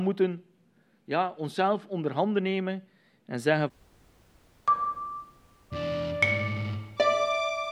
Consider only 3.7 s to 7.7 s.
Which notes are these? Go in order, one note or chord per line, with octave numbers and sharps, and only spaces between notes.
D6
E2 D4 D5
G#2 A3 C#7
D5 E5 D6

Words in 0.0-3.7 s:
moeten ja, onszelf onder handen nemen en zeggen